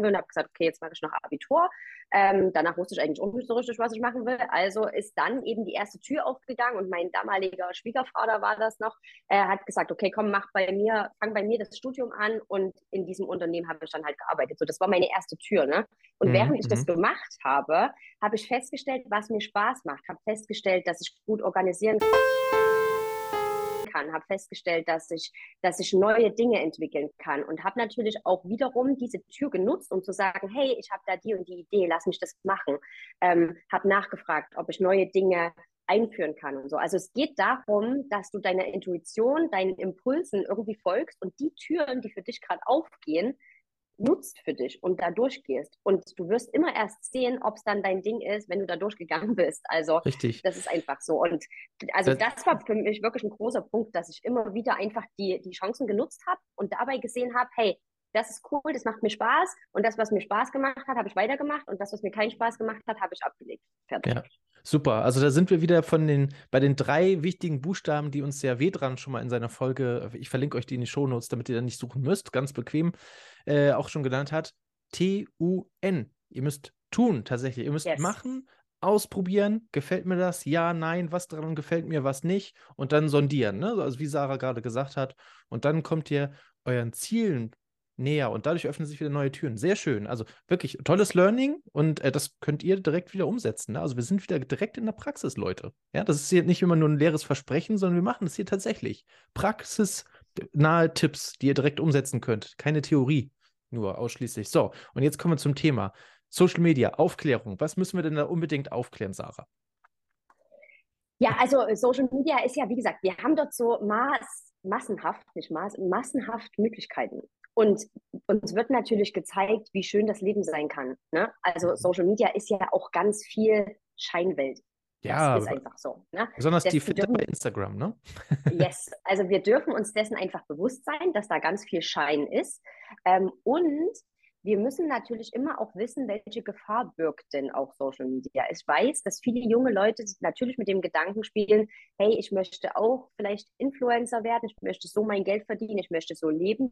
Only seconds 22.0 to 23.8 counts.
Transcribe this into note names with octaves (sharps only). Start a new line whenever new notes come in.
A4
C5
A4
G#4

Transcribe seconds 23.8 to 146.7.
kann, habe festgestellt, dass ich, dass ich neue Dinge Dinge entwickeln kann und habe natürlich auch wiederum diese Tür genutzt, um zu sagen, hey, ich habe da die und die Idee, lass mich das machen. Ähm, habe nachgefragt, ob ich neue Dinge einführen kann und so. Also es geht darum, dass du deiner Intuition, deinen Impulsen irgendwie folgst und die Türen, die für dich gerade aufgehen, nutzt für dich und da durchgehst. Und du wirst immer erst sehen, ob es dann dein Ding ist, wenn du da durchgegangen bist. Also Richtig. das ist einfach so. Und also das, das war für mich wirklich ein großer Punkt, dass ich immer wieder einfach die, die Chancen genutzt habe und dabei gesehen habe, hey, das ist cool, das macht mir Spaß und das, was mir Spaß gemacht hat, habe ich weitergemacht und das, was mir keinen Spaß gemacht hat, habe ich abgelegt. Fertig. Ja. Super, also da sind wir wieder von den, bei den drei wichtigen Buchstaben, die uns der Vedran schon mal in seiner Folge, ich verlinke euch die in die Shownotes, damit ihr da nicht suchen müsst, ganz bequem, äh, auch schon genannt hat. T-U-N. Ihr müsst tun, tatsächlich. Ihr müsst yes. machen, ausprobieren, gefällt mir das, ja, nein, was daran gefällt mir, was nicht, und dann sondieren, ne? Also wie Sarah gerade gesagt hat. Und dann kommt ihr euren Zielen näher und dadurch öffnen sich wieder neue Türen. Sehr schön. Also wirklich tolles Learning und äh, das könnt ihr direkt wieder umsetzen. Ne? Also wir sind wieder direkt in der Praxis, Leute. Ja, das ist hier nicht immer nur ein leeres Versprechen, sondern wir machen es hier tatsächlich. Praxisnahe Tipps, die ihr direkt umsetzen könnt. Keine Theorie, nur ausschließlich. So, und jetzt kommen wir zum Thema. Social Media, Aufklärung. Was müssen wir denn da unbedingt aufklären, Sarah? Ja, also Social Media ist ja, wie gesagt, wir haben dort so Maß, massenhaft, nicht Maß, massenhaft Möglichkeiten. Und uns wird natürlich gezeigt, wie schön das Leben sein kann. Ne? Also mhm. Social Media ist ja auch ganz viel Scheinwelt. Ja, das ist einfach so. Ne? Besonders das die Fitter bei Instagram, ne? yes, also wir dürfen uns dessen einfach bewusst sein, dass da ganz viel Schein ist. Ähm, und wir müssen natürlich immer auch wissen, welche Gefahr birgt denn auch Social Media. Ich weiß, dass viele junge Leute natürlich mit dem Gedanken spielen, hey, ich möchte auch vielleicht Influencer werden, ich möchte so mein Geld verdienen, ich möchte so leben